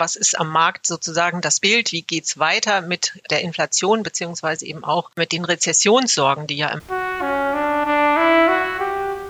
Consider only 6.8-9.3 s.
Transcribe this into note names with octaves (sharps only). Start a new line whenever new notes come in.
F#4
C#4
D4
D4
E4
F#4
G4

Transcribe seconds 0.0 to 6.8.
Was ist am Markt sozusagen das Bild? Wie geht's weiter mit der Inflation beziehungsweise eben auch mit den Rezessionssorgen, die ja im